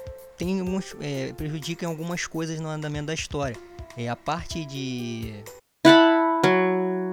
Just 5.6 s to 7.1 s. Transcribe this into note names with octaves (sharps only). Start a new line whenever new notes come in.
E4 F#5 A5 B5
F#3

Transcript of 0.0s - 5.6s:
tem alguns, é, prejudica em algumas coisas no andamento da história. É a parte de,